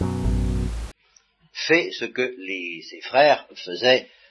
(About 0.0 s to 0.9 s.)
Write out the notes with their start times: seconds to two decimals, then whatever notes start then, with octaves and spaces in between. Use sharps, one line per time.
0.01 F#2 B2
0.24 A1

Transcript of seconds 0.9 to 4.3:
fait ce que les, ses frères faisaient